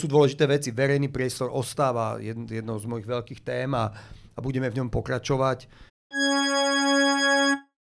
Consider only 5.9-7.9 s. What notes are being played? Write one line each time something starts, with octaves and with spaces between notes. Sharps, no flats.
C#4 G#6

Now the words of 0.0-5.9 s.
sú dôležité veci. Verejný priestor ostáva jednou z mojich veľkých tém a, a budeme v ňom pokračovať.